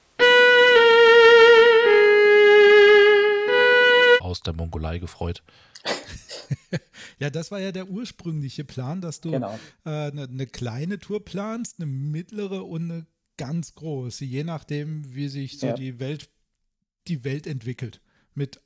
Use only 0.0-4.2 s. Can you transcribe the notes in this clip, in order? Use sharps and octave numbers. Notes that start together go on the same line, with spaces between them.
B4
A#4
G#4
B4